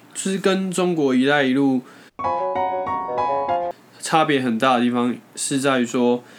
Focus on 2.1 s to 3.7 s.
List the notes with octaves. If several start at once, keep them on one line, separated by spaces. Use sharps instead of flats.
C#6
F3 G#5 B5
F#3
F#3 F#5 A#5
F#3
A#5 C#6
B2
G#5 B5
C#3
F3 F5 G#5